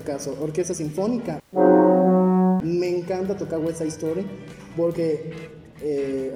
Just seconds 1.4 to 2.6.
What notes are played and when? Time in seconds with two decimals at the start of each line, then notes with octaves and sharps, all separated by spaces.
1.54 C#3 F3 F#3 C4 D#4
2.02 F#3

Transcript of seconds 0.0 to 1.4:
caso. Orquesta Sinfónica,